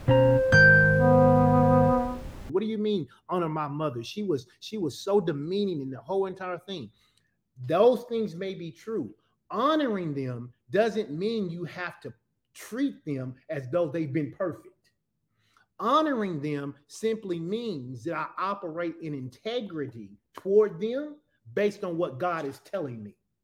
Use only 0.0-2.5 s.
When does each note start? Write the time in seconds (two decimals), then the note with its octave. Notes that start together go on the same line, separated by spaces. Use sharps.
0.08 B2 C#4 C5 A#5
0.52 G#2 D#3 A#4 G6
0.95 B3